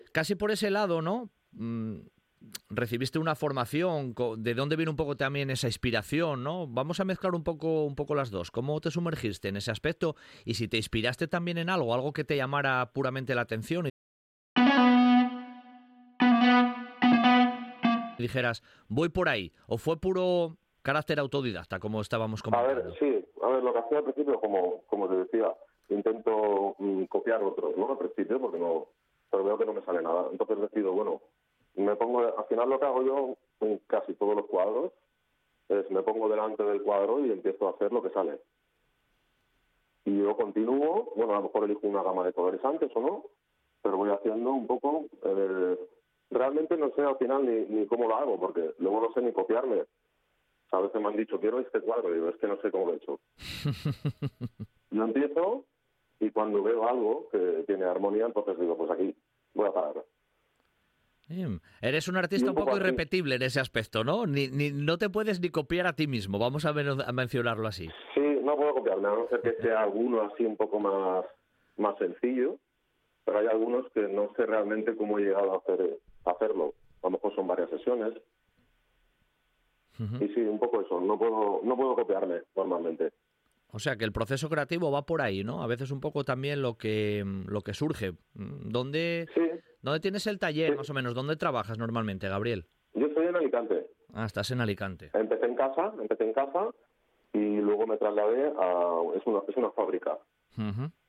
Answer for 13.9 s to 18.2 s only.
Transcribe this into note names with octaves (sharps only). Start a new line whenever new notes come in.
B3
C#4
B3
B3
A#3
B3
B3
A#3
B3
A#3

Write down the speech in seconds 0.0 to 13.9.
casi por ese lado, ¿no? Mm, recibiste una formación, ¿de dónde viene un poco también esa inspiración, no? Vamos a mezclar un poco, un poco las dos. ¿Cómo te sumergiste en ese aspecto? Y si te inspiraste también en algo, algo que te llamara puramente la atención y